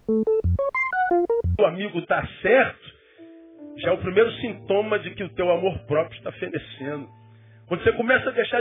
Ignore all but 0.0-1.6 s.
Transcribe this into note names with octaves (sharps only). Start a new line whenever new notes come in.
A3
A4
F2
C#5
C6
F#5
F4
A#4
F2